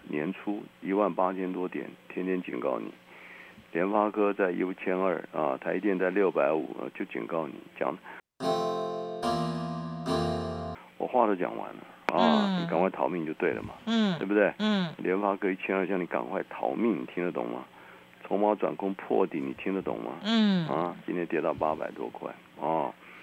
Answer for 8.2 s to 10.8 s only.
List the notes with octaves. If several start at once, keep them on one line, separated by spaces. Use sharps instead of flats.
C3 F3 A3 C4
E2 E3 A#3 D4 F4
F2 C3 E3 A#3 F4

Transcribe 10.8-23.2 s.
我话都讲完了啊，嗯你赶快逃命就对了嘛，嗯对不对？嗯联发科一千二，叫你赶快逃命，你听得懂吗？筹码转空破底，你听得懂吗？嗯啊，今天跌到八百多块啊！